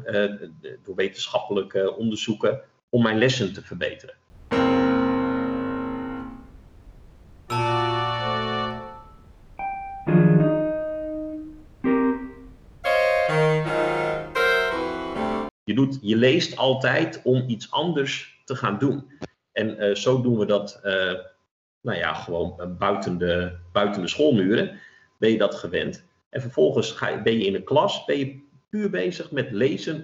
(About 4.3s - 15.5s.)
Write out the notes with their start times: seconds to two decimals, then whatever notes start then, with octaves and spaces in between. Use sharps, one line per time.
4.51 F#1 A#3 C4
7.50 A#2 F4 F#4 D5 A5 E6
8.19 A3 C5
9.59 G5
10.07 D#3 F3 F#3 D4 F4 G#4
10.40 D#4
11.84 C4 G4 A#4
12.85 C5 C#5 D#5 F5
13.29 D#3
13.65 G#2 D#3 F#3 D#4 F4
14.36 F#3 A#4 C5 E5
14.71 F2 E3 F#4 B4
15.15 D2 C3 G3 A3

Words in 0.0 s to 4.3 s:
uh, door wetenschappelijke onderzoeken om mijn lessen te verbeteren.